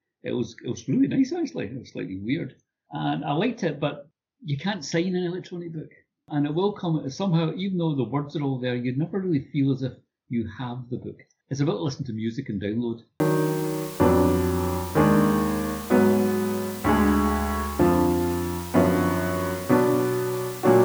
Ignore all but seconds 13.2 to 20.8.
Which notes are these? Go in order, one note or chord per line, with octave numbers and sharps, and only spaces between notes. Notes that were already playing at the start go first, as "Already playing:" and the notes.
Already playing: D#3 F#3 D4
F2 D3 F#3 B3 D4
D#2 D#3 G#3 D4
G#2 F#3 B3
D2 D3 G#3
F2 D3 F3
F#2 D3 F3 B3
B2 F#3 B3 D4
A#2 F#3 D4 F#4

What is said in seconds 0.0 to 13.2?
It was it was really nice actually. It was slightly weird, and I liked it, but you can't sign an electronic book, and it will come somehow. Even though the words are all there, you never really feel as if you have the book. It's about listening to music and download.